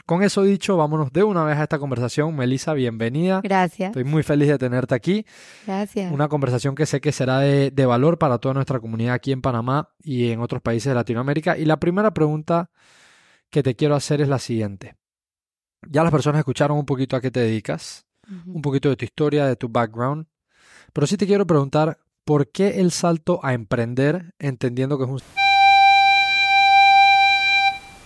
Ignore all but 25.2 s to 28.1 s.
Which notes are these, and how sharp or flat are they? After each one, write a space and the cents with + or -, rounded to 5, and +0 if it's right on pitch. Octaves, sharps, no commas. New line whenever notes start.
G5 +10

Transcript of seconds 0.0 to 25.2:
Con eso dicho, vámonos de una vez a esta conversación. Melissa, bienvenida. Gracias. Estoy muy feliz de tenerte aquí. Gracias. Una conversación que sé que será de, de valor para toda nuestra comunidad aquí en Panamá y en otros países de Latinoamérica. Y la primera pregunta que te quiero hacer es la siguiente. Ya las personas escucharon un poquito a qué te dedicas, un poquito de tu historia, de tu background, pero sí te quiero preguntar, ¿por qué el salto a emprender entendiendo que es un